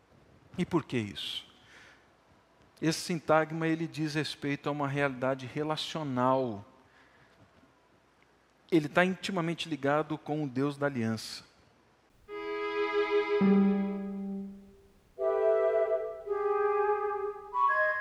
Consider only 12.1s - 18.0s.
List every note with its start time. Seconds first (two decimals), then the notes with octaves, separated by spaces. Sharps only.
12.30 E4 G#4
13.41 G3
15.19 G4 A4 B4 E5
16.27 G4 G#4
17.53 B5 C#6
17.69 D#5 C6 G#6